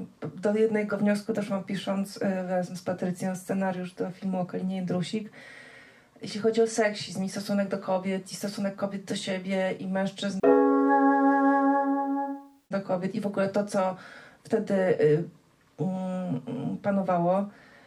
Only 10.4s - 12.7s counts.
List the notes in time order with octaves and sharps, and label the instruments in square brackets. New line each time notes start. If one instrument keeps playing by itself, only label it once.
[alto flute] C#4 [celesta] G#4 B4 E5